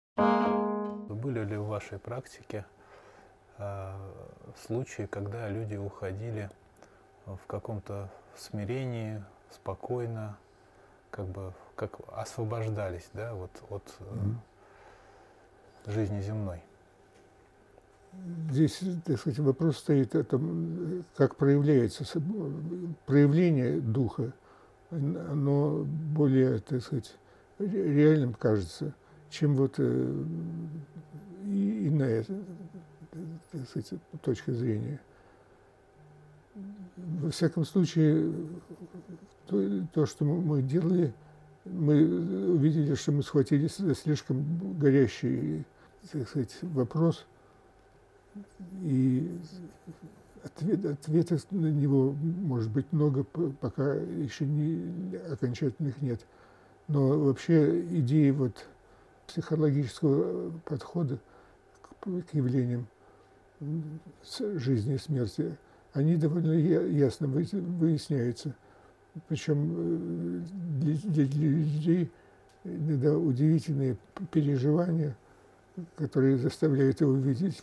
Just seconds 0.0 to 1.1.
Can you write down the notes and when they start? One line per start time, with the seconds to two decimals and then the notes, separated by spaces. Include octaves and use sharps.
0.18 G#3 A#3
0.45 G#3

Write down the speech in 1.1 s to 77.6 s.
были ли в вашей практике а, случаи, когда люди уходили в каком-то смирении, спокойно, как бы как освобождались, да, вот от mm-hmm. жизни земной? Здесь, так сказать, вопрос стоит о том, как проявляется проявление духа. Оно более, так сказать, реальным кажется, чем вот э, иная, так сказать, точка зрения. Во всяком случае, то, то, что мы делали, мы увидели, что мы схватились за слишком горящий, так сказать, вопрос– и ответ, ответов на него может быть много, пока еще не, окончательных нет. Но вообще идеи вот психологического подхода к, к явлениям жизни и смерти, они довольно ясно выясняются. Причем э, для, для людей иногда удивительные переживания– которые заставляют его видеть